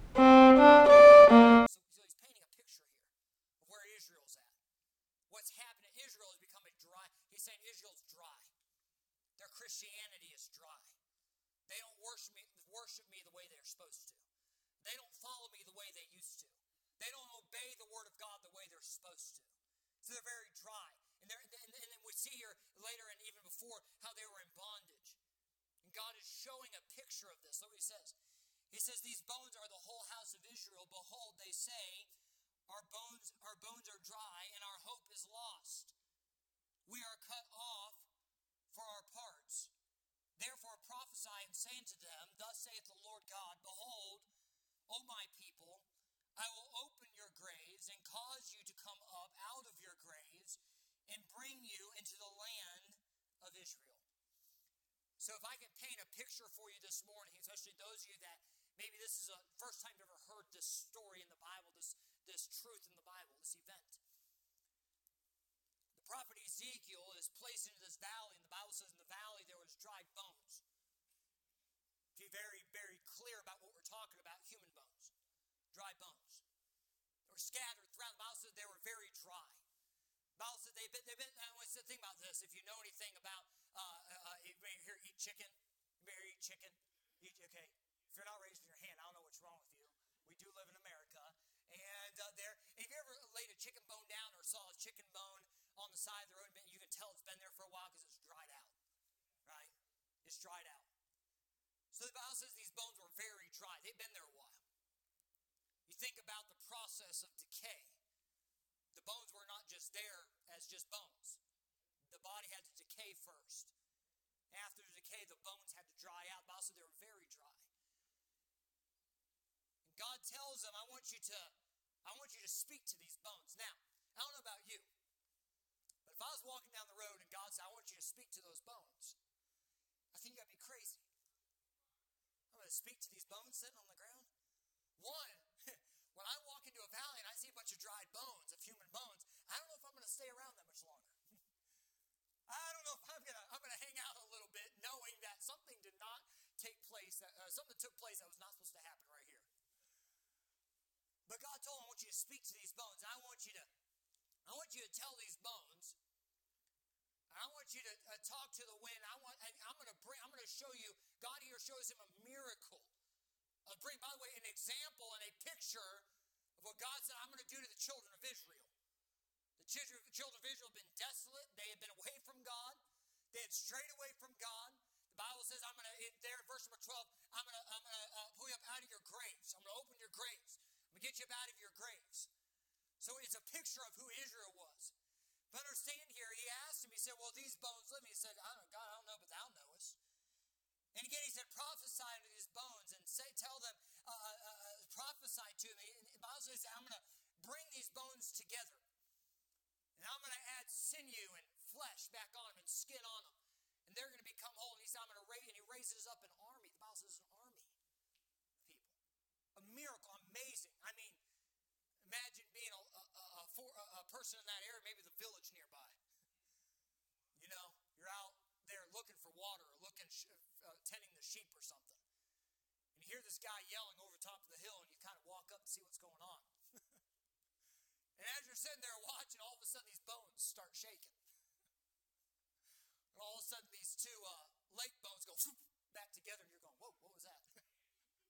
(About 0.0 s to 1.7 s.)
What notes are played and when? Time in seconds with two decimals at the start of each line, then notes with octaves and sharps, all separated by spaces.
0.17 C4
0.58 D4
0.89 D5
1.31 A#3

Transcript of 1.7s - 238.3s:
So, so he's painting a picture here where Israel's at. What's happening? Israel has become a dry. He's saying Israel's dry. Their Christianity is dry. They don't worship me, worship me the way they're supposed to. They don't follow me the way they used to. They don't obey the word of God the way they're supposed to. So they're very dry. And, and, and then we see here later and even before how they were in bondage. And God is showing a picture of this. Look what he says. He says, These bones are the whole house of Israel. Behold, they say, our bones, our bones are dry, and our hope is lost. We are cut off for our parts. Therefore prophesy and say unto them, Thus saith the Lord God, Behold, O my people, I will open your graves and cause you to come up out of your graves and bring you into the land of Israel. So, if I can paint a picture for you this morning, especially those of you that maybe this is the first time you've ever heard this story in the Bible, this, this truth in the Bible, this event. The prophet Ezekiel is placed into this valley, and the Bible says in the valley there was dried bones. Be very, very clear about what we're talking about, human bones, dry bones. They were scattered throughout. The Bible says they were very dry. Bible says they've been, they've been, what's the thing about this? If you know anything about, uh, uh, uh here, eat chicken, you eat chicken, eat, okay. If you're not raising your hand, I don't know what's wrong with you. We do live in America. And uh, there, if you ever laid a chicken bone down or saw a chicken bone on the side of the road, you can tell it's been there for a while because it's dried out, right? It's dried out. So the Bible says these bones were very dry. They've been there a while. You think about the process of decay. The bones were not just there as just bones. The body had to decay first. After the decay, the bones had to dry out. But also, they were very dry. God tells them, "I want you to, I want you to speak to these bones." Now, I don't know about you, but if I was walking down the road and God said, "I want you to speak to those bones," I think to be crazy. I'm going to speak to these bones sitting on the ground. One, when I walk into a valley and I see a bunch of dried bones, of human bones, I don't know if I'm going to stay around that much longer. I don't know if I'm gonna I'm gonna hang out a little bit, knowing that something did not take place, that, uh, something took place that was not supposed to happen right here. But God told him, "I want you to speak to these bones. I want you to, I want you to tell these bones. I want you to uh, talk to the wind. I want, I'm going to bring. I'm going to show you. God here shows him a miracle I'll bring, by the way, an example and a picture of what God said I'm going to do to the children of Israel. The children, of Israel have been desolate. They had been away from God. They had strayed away from God. The Bible says, I'm going to, there, verse number 12, I'm going to, I'm going to uh, pull you up out of your graves. I'm going to open your graves. I'm going to get you up out of your graves. So it's a picture of who Israel was. But understand here, he asked him, he said, Well, these bones live. He said, I don't, God, I don't know, but thou knowest. And again, he said, prophesy to these bones and say, tell them, uh, uh, uh, prophesy to me. And the Bible says, I'm going to bring these bones together. And I'm going to add sinew and flesh back on them and skin on them. And they're going to become whole. And he said, I'm going to raise, and he raises up an army. The Bible says an army. A miracle, amazing. I mean, imagine being a, a, a, a person in that area, maybe the village nearby. You know, you're out there looking for water or looking, uh, tending the sheep or something. And you hear this guy yelling over top of the hill, and you kind of walk up and see what's going on. and as you're sitting there watching, all of a sudden these bones start shaking. and all of a sudden these two uh, leg bones go back together, and you're going, whoa, what was that?